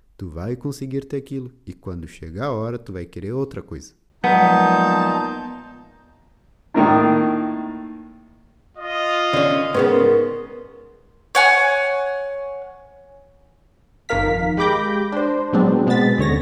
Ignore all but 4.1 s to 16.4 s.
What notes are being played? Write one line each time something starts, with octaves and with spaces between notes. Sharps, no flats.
A#2 F3 F#3 G#3 B3 D#4 A5 G6
A2 D#3 A#3 D4
F4 D#5
D3 C#4 D5
G#2 C#3 B3 A#4 B4
C#5 F#5 G#5
G1 F2 D#3 A#4 F5 B6
G#3 G4 B5 D6 G6 A#6
D4 C5
A#2 F#3 G#3 B3 C4 D4
B2 G#3 B3 C4 A6 B6
D#2 D3 C#5 A#6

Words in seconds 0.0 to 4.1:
tu vai conseguir ter aquilo e quando chegar a hora tu vai querer outra coisa.